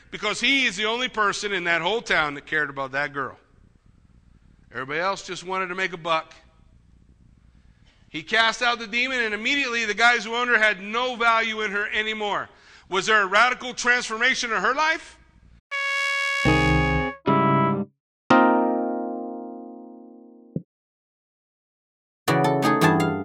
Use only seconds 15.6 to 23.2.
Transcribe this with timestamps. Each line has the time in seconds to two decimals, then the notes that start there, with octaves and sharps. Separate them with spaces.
15.73 C#5
16.45 C2 D#3 C4 G#4
17.27 G#2 C#3 G3 E4
18.30 A#3 C4 D#4 F4 A#4 D#5
22.28 C#3 E3 F#4 D5
22.44 A4
22.62 A3 D#4 G#4 A4
22.81 E2 G2 E4 G#4 A5
23.00 F5